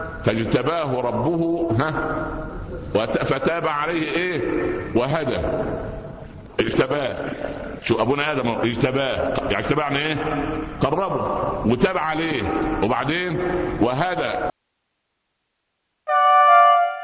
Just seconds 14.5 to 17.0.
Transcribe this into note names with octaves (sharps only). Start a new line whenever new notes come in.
D5 F#5
F5